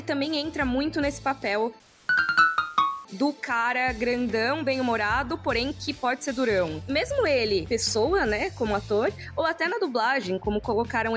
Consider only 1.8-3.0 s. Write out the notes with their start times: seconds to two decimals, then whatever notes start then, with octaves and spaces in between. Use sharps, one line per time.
2.09 F#6
2.18 F6 G6
2.29 F6
2.38 E6 F#6
2.58 D#6 F6
2.78 C#6 D#6